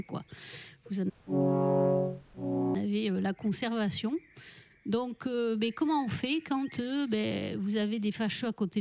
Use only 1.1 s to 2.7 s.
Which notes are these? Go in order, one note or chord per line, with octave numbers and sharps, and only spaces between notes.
C#3 F#3 C#4
B2 F#3 C#4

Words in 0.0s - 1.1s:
quoi. Vous en